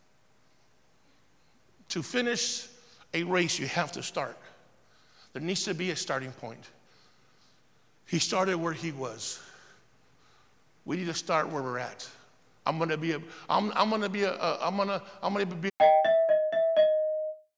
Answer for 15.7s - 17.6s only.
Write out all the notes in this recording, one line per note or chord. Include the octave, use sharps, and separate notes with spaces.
D#5 G5
E5
D#5
E5
D#5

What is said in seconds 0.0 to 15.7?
To finish a race, you have to start. There needs to be a starting point. He started where he was. We need to start where we're at. I'm gonna be a, I'm, I'm gonna be a, a, I'm gonna, I'm gonna be